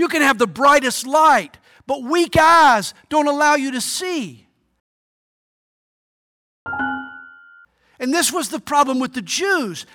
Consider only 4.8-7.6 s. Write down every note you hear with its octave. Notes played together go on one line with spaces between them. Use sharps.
F6
G#5
F#6